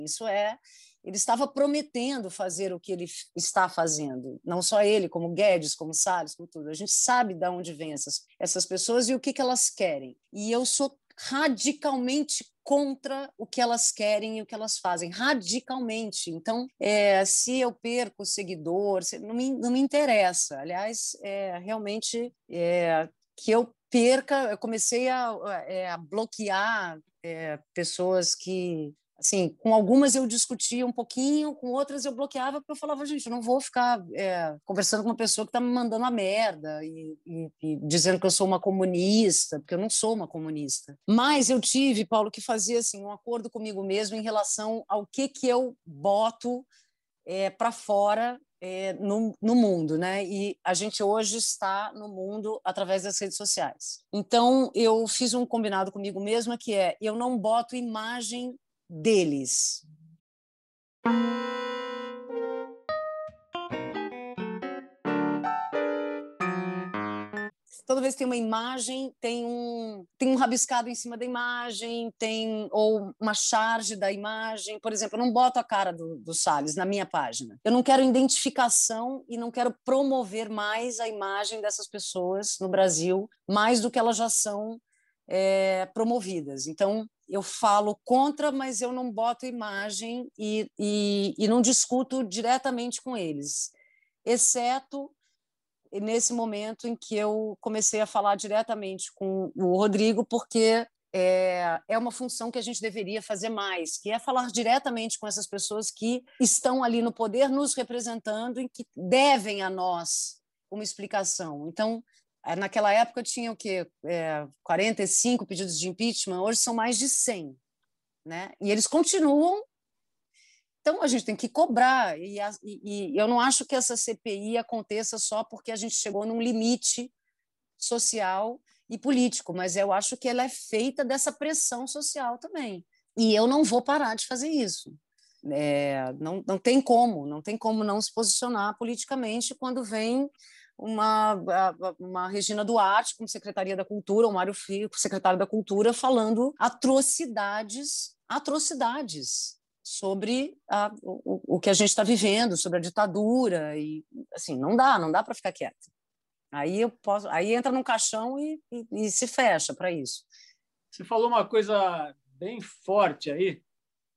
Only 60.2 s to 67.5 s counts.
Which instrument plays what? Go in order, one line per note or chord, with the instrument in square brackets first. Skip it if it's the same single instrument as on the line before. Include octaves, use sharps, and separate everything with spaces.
[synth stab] A#3 [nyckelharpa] C4 B4
[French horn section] C4 A#4
[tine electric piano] D#5
[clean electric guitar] F4
C2 B2 C4 D#4 A#4
A3 D#4 G4 F#5 G#5
B3
F#3 A3 A4
C4 C#4 F#4
[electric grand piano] D3 F#3 A3 D4 A#4 E7
F#5 G5 A5 E6
D4 G#4 A#4 B4 D5
F3 F#3 D#6 A6 D7
G#2
G#3 A6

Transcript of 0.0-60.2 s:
isso é. Ele estava prometendo fazer o que ele está fazendo, não só ele, como Guedes, como Salles, como tudo. A gente sabe de onde vêm essas, essas pessoas e o que, que elas querem. E eu sou radicalmente contra o que elas querem e o que elas fazem, radicalmente. Então, é, se eu perco seguidor, não me, não me interessa. Aliás, é, realmente é, que eu perca, eu comecei a, é, a bloquear é, pessoas que assim, com algumas eu discutia um pouquinho, com outras eu bloqueava, porque eu falava, gente, eu não vou ficar é, conversando com uma pessoa que está me mandando a merda e, e, e, dizendo que eu sou uma comunista, porque eu não sou uma comunista. Mas eu tive, Paulo, que fazer assim, um acordo comigo mesmo em relação ao que, que eu boto é, para fora é, no, no, mundo, né? E a gente hoje está no mundo através das redes sociais. Então, eu fiz um combinado comigo mesma que é: eu não boto imagem deles.